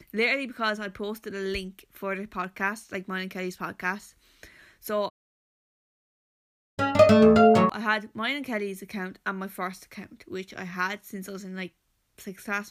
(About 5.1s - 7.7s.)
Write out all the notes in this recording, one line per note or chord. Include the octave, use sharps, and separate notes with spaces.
C#4
D4 D#5
A3
E2
F5
E3 F#3 C#5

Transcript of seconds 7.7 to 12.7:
I had mine and Kelly's account and my first account, which I had since I was in like sixth class